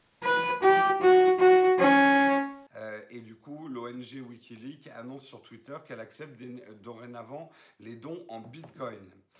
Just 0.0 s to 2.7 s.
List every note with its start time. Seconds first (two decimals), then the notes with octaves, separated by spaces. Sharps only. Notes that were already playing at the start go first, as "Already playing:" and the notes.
0.23 B4
0.62 G4
1.01 F#4
1.39 F#4
1.78 C#4